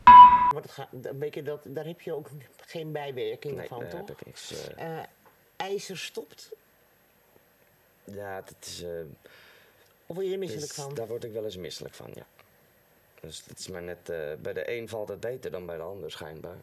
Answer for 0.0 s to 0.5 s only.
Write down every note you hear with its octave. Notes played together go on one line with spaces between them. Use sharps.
B5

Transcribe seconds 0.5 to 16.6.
maar dat gaat, dan weet je dat, daar heb je ook geen bijwerking Nee, van, toch? heb ik niks. eh. Eh, ijzer stopt? ja, dat is, eh, Of word je er misselijk is- van? Daar word ik wel eens misselijk van, ja. Dus het is maar net, bij de een valt het beter dan bij de ander schijnbaar.